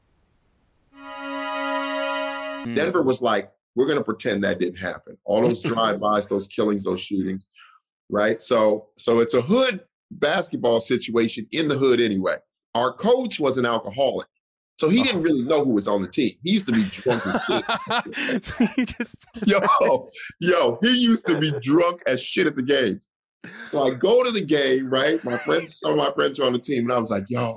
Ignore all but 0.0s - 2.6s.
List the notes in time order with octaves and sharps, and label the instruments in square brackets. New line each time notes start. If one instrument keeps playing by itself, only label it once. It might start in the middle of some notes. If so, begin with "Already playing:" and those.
[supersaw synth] C#4 D#5 B5 F6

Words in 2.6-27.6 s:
Hmm. Denver was like, we're going to pretend that didn't happen. All those drive-bys, those killings, those shootings, right? So, so it's a hood basketball situation in the hood anyway. Our coach was an alcoholic, so he didn't really know who was on the team. He used to be drunk as shit. so you just yo, yo, he used to be drunk as shit at the games. So I go to the game, right? My friends, some of my friends are on the team, and I was like, yo,